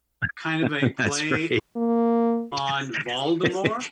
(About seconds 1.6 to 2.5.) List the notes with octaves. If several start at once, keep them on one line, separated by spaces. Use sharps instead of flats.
A#3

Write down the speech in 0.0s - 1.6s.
Kind of a play right.